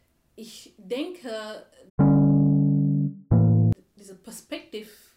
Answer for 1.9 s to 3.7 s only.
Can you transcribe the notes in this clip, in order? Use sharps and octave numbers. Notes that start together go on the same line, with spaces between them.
D3 G3 C#4
A2 E3 A#3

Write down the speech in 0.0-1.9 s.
ich denke,